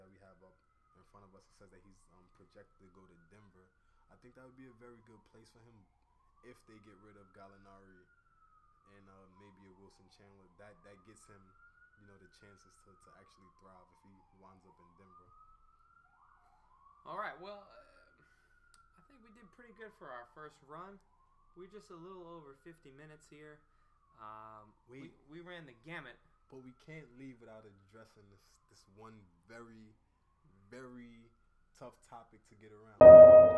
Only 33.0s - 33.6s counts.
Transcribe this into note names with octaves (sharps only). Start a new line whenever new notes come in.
D#5